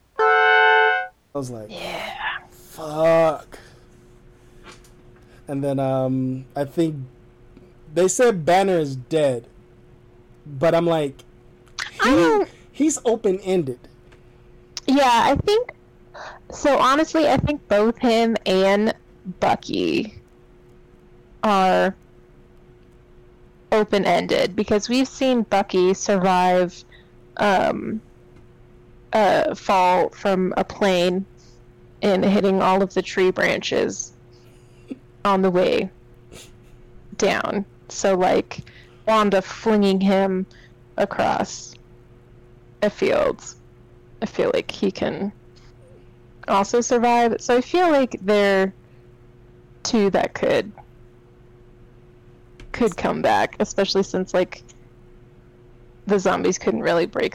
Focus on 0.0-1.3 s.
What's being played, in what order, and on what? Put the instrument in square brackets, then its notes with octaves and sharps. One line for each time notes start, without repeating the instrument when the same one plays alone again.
[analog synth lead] A4 [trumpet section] C5 F#5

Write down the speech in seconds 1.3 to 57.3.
was like, Yeah. fuck." And then um, I think they said Banner is dead, but I'm like, I he, he's open ended. Yeah, I think. So honestly, I think both him and Bucky are open ended because we've seen Bucky survive um, a fall from a plane and hitting all of the tree branches on the way down. So, like, Wanda flinging him across a field. I feel like he can also survive. So I feel like they're two that could could come back, especially since like the zombies couldn't really break